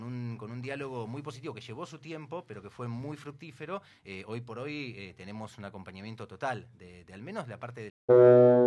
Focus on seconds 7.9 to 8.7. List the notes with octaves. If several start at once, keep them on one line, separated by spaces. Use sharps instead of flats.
B2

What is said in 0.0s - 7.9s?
un, con un diálogo muy positivo que llevó su tiempo, pero que fue muy fructífero, eh, hoy por hoy tenemos un acompañamiento total de, de al menos la parte de